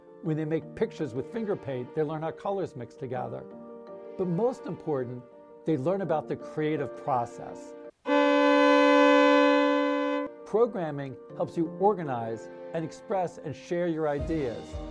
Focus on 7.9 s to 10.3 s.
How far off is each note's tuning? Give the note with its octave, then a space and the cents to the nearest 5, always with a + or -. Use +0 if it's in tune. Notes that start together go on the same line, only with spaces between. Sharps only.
D4 -35 B4 +45